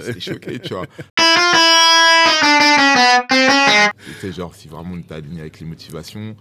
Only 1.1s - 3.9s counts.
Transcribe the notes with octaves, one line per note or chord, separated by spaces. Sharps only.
E4
F4
E4
D#4
D4
D4
C#4
B3
C4
C#4
G#3